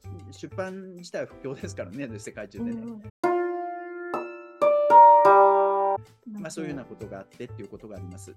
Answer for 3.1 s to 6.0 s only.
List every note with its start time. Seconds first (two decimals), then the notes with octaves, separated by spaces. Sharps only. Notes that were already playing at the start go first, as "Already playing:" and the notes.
3.23 F4
4.14 E6
4.62 D5
4.90 A#4
5.25 G3